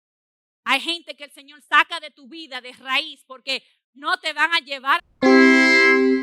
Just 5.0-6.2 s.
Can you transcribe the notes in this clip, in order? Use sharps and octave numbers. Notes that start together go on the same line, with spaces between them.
C4 E4 G4 C6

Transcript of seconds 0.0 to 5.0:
Hay gente que el Señor saca de tu vida de raíz porque no te van a llevar